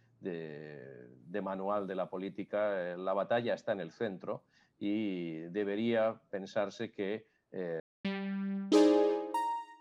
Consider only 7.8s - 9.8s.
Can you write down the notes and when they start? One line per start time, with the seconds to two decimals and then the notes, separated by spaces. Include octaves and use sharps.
8.05 G3
8.72 D#4 E4 G#4 C5 D5 G#5
9.34 A#5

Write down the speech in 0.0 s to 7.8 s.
de, manual de la política. La batalla está en el centro y debería pensarse que,